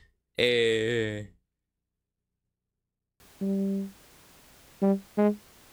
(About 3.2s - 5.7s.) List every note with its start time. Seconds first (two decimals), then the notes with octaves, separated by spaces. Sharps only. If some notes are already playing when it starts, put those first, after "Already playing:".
3.41 G3
4.82 G3
5.17 G#3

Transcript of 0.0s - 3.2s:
Eh...